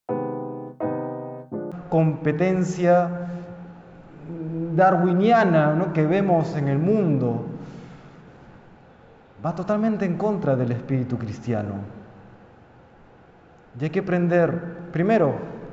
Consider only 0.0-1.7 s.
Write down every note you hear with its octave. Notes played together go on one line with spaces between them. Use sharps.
C3 D#3 G#3 B3
C3 D#3 B3 D#4
D3 F3 G#3 D4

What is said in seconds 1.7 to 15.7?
competencia darwiniana que vemos en el mundo, va totalmente en contra del espíritu cristiano. Y hay que aprender, primero,